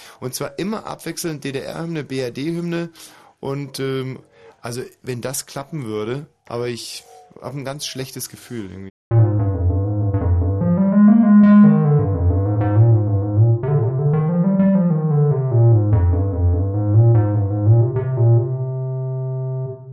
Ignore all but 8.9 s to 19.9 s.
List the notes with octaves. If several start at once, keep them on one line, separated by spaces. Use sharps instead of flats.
A#2
G#2
G2
F2
G2
G#2
G2
G2
F2
G2
F3
G3
G#3
A#3
G#3
G#3
D#3
D3
G2
F2
G2
G#2
G2
G#2
A#2
G#2
G2
G#2
A#2
C3
D3
A#2
C3
D3
D#3
F3
G3
G3
F3
D#3
D3
C3
A#2
G#2
F2
G2
F2
G2
G#2
A#2
G#2
G2
G#2
A#2
C3
C3
A#2
C3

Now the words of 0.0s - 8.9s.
Und zwar immer abwechselnd DDR-Hymne, BRD-Hymne und ähm, also wenn das klappen würde, aber ich habe ein ganz schlechtes Gefühl irgendwie.